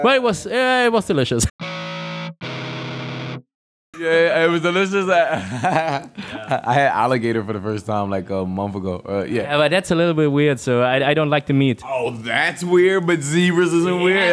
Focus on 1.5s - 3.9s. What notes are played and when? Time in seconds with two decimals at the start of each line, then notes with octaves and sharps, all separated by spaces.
1.61 E3 C#5
2.42 C3 E3 B3 D#4 G#4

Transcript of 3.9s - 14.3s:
Yeah, it was delicious. I had alligator for the first time like a month ago. Uh, yeah. Yeah, but that's a little bit weird, so I, I don't like the meat. Oh, that's weird, but zebras isn't weird.